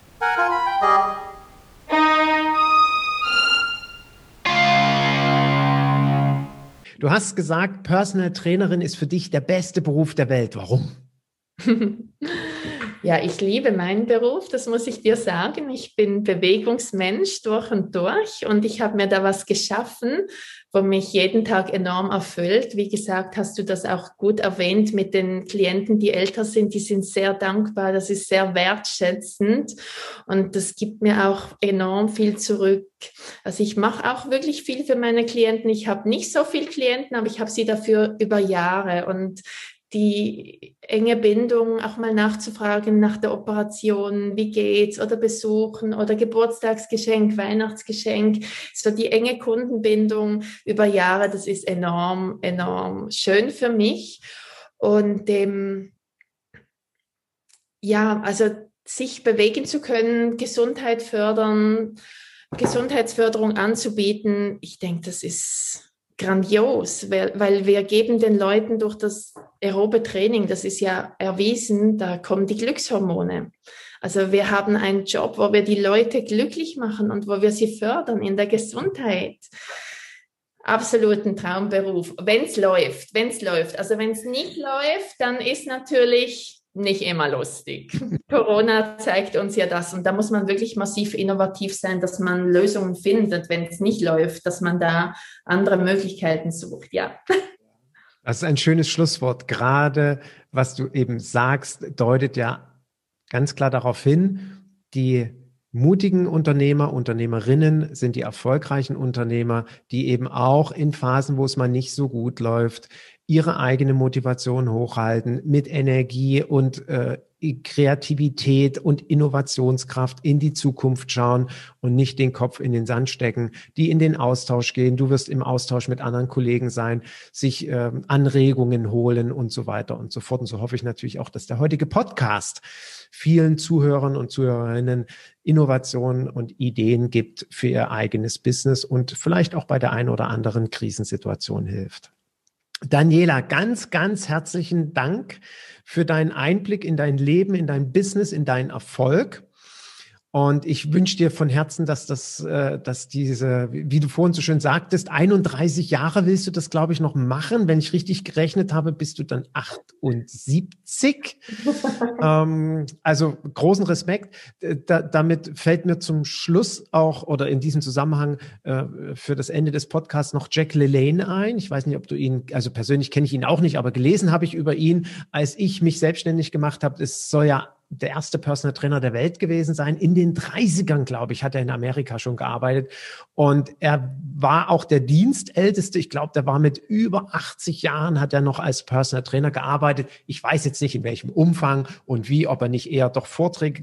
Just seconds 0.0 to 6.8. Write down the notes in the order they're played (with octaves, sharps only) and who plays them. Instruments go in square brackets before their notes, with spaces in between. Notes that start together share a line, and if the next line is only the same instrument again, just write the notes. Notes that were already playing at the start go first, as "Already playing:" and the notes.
[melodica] A#4 F#5 G#5
F4 G#5
B5
G5
G3 G#4 D#5
[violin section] D#4
D#6
F6
[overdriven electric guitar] C#2 F4